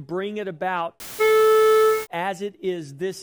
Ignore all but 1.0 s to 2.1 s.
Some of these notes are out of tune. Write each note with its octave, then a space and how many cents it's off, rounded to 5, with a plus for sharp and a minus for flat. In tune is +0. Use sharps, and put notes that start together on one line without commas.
A4 -15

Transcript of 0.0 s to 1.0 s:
bring it about